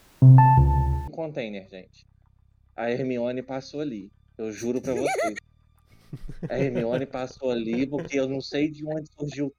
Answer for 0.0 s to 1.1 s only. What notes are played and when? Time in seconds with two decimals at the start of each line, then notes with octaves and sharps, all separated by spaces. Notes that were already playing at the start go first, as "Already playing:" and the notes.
0.22 C3
0.38 A5
0.57 C#2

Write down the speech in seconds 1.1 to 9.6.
container, gente. A Hermione passou ali. Eu juro pra vocês. A Hermione passou ali porque eu não sei de onde surgiu